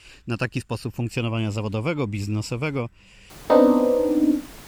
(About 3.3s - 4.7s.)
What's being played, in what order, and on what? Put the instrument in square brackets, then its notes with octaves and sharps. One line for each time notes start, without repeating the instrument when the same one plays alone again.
[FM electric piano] B3 C4 D4 D#4